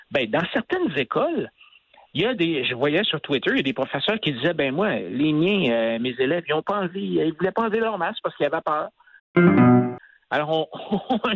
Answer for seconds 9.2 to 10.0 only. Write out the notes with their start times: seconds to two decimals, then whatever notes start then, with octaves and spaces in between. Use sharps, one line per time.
9.37 F3
9.47 G2
9.57 B2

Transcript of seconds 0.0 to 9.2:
Ben dans certaines écoles, il y a des je voyais sur Twitter, il y a des professeurs qui disaient ben moi les miens euh, mes élèves ils ont pas envie ils voulaient pas enlever leur masque parce qu'ils avaient peur.